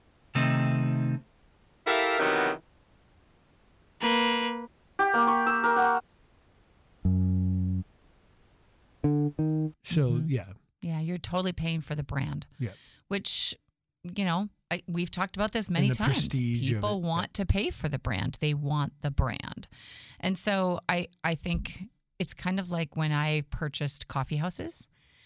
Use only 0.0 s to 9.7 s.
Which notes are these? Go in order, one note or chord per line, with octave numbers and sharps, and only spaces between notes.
C3 D#3 A3 C4 D#4
E4 G4 A4 A#4 E5 F5
C3 D#3 E3 F#3 B3 F#4
A#3 B4
G4
A#3
C#6
E6
A#4
F#5
F#2
D3
D#3